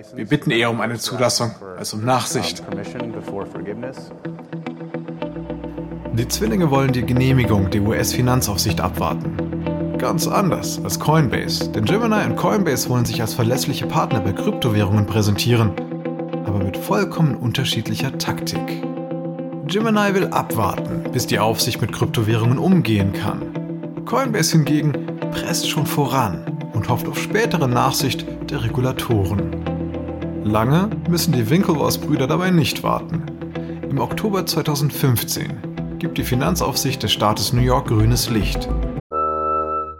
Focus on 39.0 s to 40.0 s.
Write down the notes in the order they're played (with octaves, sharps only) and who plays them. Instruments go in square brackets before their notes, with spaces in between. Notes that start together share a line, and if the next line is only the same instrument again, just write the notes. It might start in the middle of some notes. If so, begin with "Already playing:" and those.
[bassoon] D#2 [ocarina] E6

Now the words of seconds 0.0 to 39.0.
wir bitten eher um eine Zulassung als um Nachsicht. Die Zwillinge wollen die Genehmigung der US-Finanzaufsicht abwarten. Ganz anders als Coinbase, denn Gemini und Coinbase wollen sich als verlässliche Partner bei Kryptowährungen präsentieren, aber mit vollkommen unterschiedlicher Taktik. Gemini will abwarten, bis die Aufsicht mit Kryptowährungen umgehen kann. Coinbase hingegen presst schon voran und hofft auf spätere Nachsicht der Regulatoren. Lange müssen die Winklevoss-Brüder dabei nicht warten. Im Oktober 2015 gibt die Finanzaufsicht des Staates New York grünes Licht.